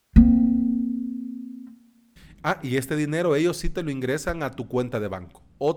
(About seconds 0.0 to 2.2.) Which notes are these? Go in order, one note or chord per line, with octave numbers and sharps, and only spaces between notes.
A#3 C4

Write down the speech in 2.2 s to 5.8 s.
Ah, y este dinero ellos sí te lo ingresan a tu cuenta de banco o